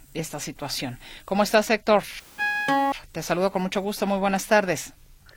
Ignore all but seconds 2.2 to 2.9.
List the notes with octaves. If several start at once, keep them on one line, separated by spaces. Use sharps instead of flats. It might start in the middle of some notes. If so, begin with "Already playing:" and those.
G#5
C#4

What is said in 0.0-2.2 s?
esta situación. ¿Cómo estás, Héctor?